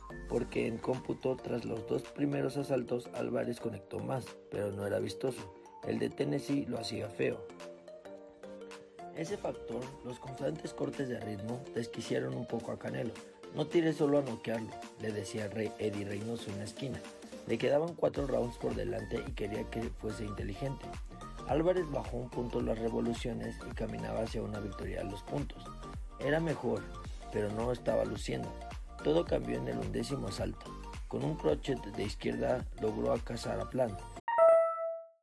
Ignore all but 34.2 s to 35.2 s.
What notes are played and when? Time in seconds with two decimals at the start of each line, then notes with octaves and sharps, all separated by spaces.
34.28 A#5
34.38 E5
34.49 E5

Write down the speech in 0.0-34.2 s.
porque en cómputo tras los dos primeros asaltos Álvarez conectó más, pero no era vistoso. El de Tennessee lo hacía feo. Ese factor, los constantes cortes de ritmo, desquiciaron un poco a Canelo. No tires solo a noquearlo, le decía Rey Eddie Reynoso en la esquina. Le quedaban cuatro rounds por delante y quería que fuese inteligente. Álvarez bajó un punto las revoluciones y caminaba hacia una victoria a los puntos. Era mejor, pero no estaba luciendo. Todo cambió en el undécimo asalto. Con un crochet de izquierda logró acasar a Plant,